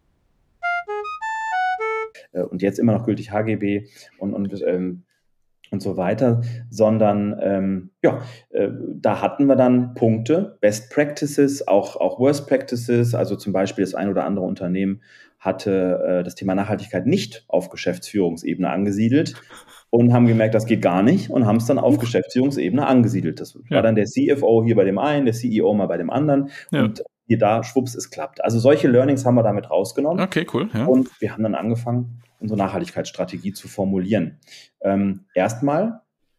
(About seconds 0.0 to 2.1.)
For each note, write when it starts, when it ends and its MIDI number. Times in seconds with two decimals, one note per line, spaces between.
0.63 0.79 77
0.88 1.00 68
1.04 1.15 87
1.22 1.51 81
1.52 1.74 78
1.80 2.02 69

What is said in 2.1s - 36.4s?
äh, und jetzt immer noch gültig HGB und, und ähm, und so weiter, sondern ähm, ja, äh, da hatten wir dann Punkte, Best Practices, auch, auch Worst Practices, also zum Beispiel das ein oder andere Unternehmen hatte äh, das Thema Nachhaltigkeit nicht auf Geschäftsführungsebene angesiedelt, und haben gemerkt, das geht gar nicht und haben es dann auf Geschäftsführungsebene angesiedelt. Das war Ja. dann der CFO hier bei dem einen, der CEO mal bei dem anderen Ja. und hier da, schwupps, es klappt. Also solche Learnings haben wir damit rausgenommen. Okay, cool. Ja. Und wir haben dann angefangen, unsere Nachhaltigkeitsstrategie zu formulieren. Ähm, erstmal